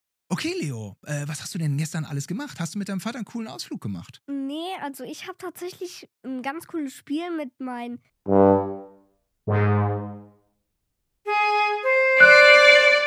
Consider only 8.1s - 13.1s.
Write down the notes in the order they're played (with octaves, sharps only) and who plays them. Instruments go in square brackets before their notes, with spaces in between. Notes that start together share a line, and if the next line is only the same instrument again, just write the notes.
[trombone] G2
[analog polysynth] G#2
[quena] G#4
C5
[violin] D5 [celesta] F#6